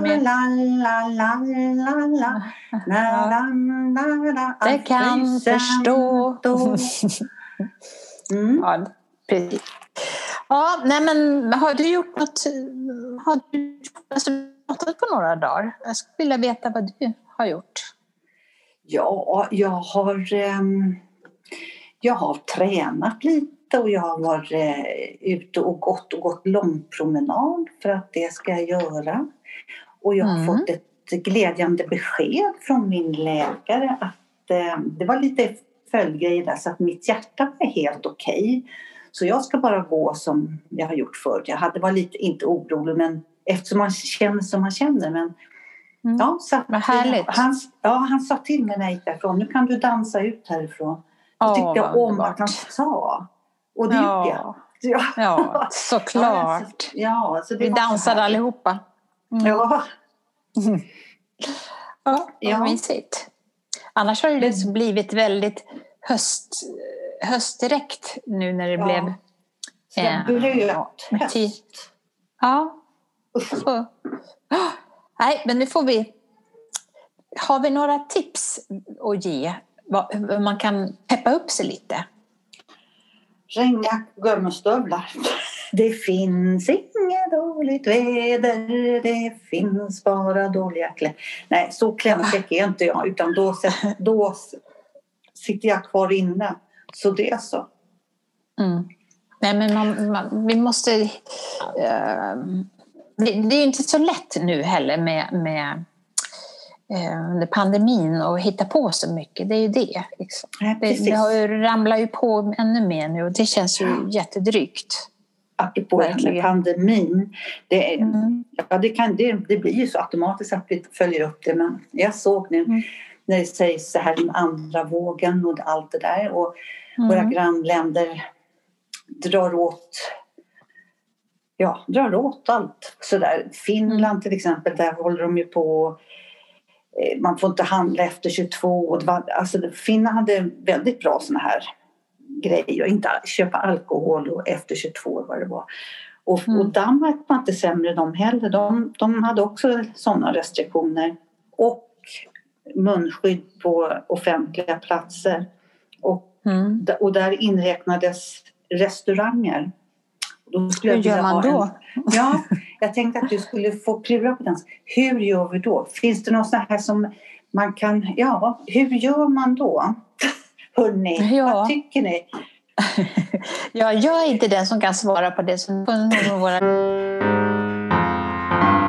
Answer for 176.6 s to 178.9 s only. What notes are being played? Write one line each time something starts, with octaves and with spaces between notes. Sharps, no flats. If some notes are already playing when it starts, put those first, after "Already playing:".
Already playing: G3
G#2
F2
F2
G2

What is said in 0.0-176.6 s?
mer... Det kan förstå. Mm. Ja, precis. Ja, nej men har du gjort något? Har du alltså, pratat på några dagar? Jag skulle vilja veta vad du har gjort. Ja, jag har, ehm, jag har tränat lite och jag har varit eh, ute och gått och gått långpromenad för att det ska jag göra. Och jag har mm. fått ett glädjande besked från min läkare att ehm, det var lite följdgrejer där så att mitt hjärta var helt okej. Okay. Så jag ska bara gå som jag har gjort förr. Jag hade var lite, inte orolig men eftersom man känner som man känner. Men, mm. ja, så Vad härligt. Han, ja, han sa till mig när jag gick därifrån, nu kan du dansa ut härifrån. Jag tyckte jag om att han sa. Och det ja. gjorde jag. Ja, ja såklart. Ja, så det Vi dansade allihopa. Mm. Ja. ja, vad mysigt. Annars har det liksom blivit väldigt höst, höstdirekt nu när det ja. blev... Eh, blöt höst. Ja. Så. Nej, men nu får vi... Har vi några tips att ge? Hur man kan peppa upp sig lite? Och gummistövlar. Det finns inget dåligt väder, det finns bara dåliga kläder. Nej, så klämkäck är inte jag utan då, då sitter jag kvar inne. Så det är så. Mm. Nej, men man, man, vi måste... Uh, det, det, är inte så lätt nu heller med, med under pandemin och hitta på så mycket. Det är ju det. Liksom. Ja, det, det har ju, ramlar ju på ännu mer nu och det känns ju jättedrygt. Apropå Verkligen. pandemin. Det, är, mm. ja, det, kan, det, det, blir ju så automatiskt att vi följer upp det men jag såg nu mm. när det sägs så här den andra vågen och allt det där och mm. våra grannländer drar åt ja, drar åt allt sådär. Finland mm. till exempel, där håller de ju på Eh, man får inte handla efter 22. Och det var, alltså, Finland hade väldigt bra såna här grejer. Och inte köpa alkohol och efter 22 vad det var. Och, mm. och Danmark var inte sämre de heller. De, de hade också sådana restriktioner. Och munskydd på offentliga platser. Och, mm. och där inräknades restauranger. Då skulle Hur gör man då? En, ja, jag tänkte att du skulle få klura på den. Hur gör vi då? Finns det något sånt här som man kan... Ja, hur gör man då? Hörni, ja. vad tycker ni? ja, jag är inte den som kan svara på det som våra